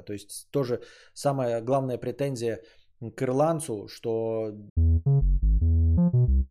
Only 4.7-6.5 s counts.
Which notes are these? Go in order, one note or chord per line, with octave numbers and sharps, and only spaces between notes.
E2
C#3
F#1
G#1
E2
F3
B2
C2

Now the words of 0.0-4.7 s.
То есть тоже самая главная претензия к ирландцу, что